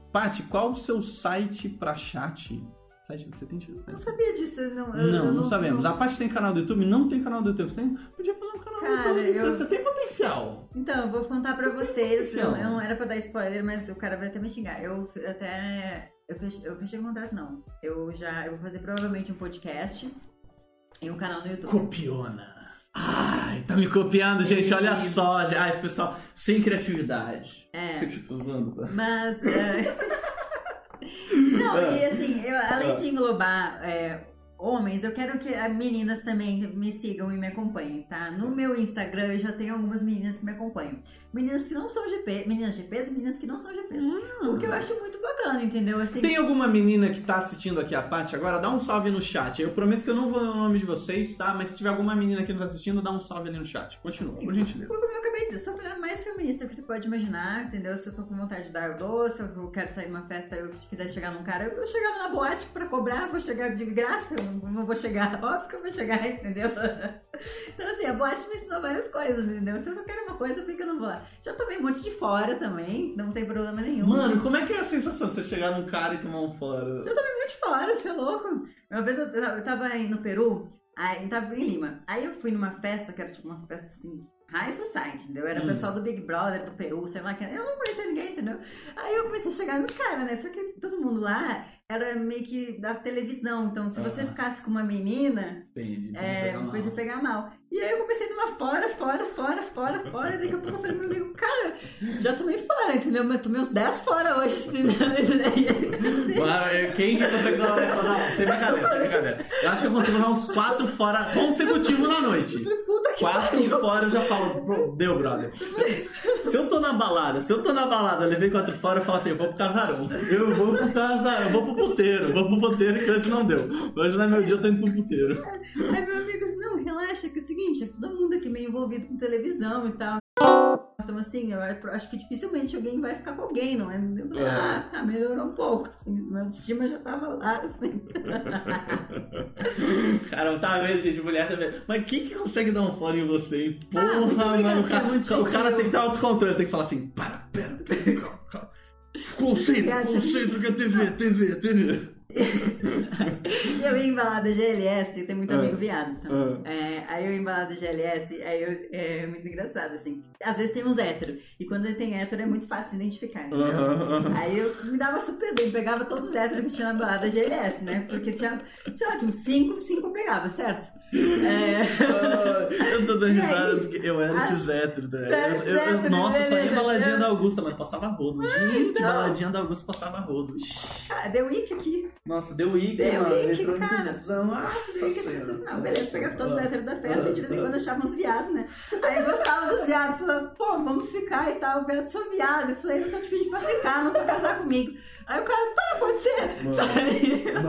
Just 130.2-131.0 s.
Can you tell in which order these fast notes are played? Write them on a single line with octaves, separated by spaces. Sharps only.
B4 D4 C4 F#4